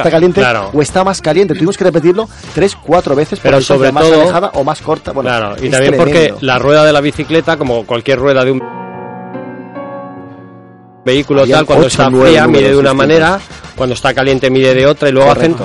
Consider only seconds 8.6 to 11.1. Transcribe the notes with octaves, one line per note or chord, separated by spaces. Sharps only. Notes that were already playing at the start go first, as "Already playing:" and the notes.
Already playing: B2 A#3 A#4
F#3
B2
F#3
B2 C4 C5
F#3
B2 C#4 C#5
F#3
A#2
F#3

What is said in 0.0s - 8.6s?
está caliente Claro. o está más caliente. Tuvimos que repetirlo tres, cuatro veces Pero distancia sobre más todo- alejada o más corta. Bueno, Claro, y también porque la rueda de la bicicleta, como cualquier rueda de un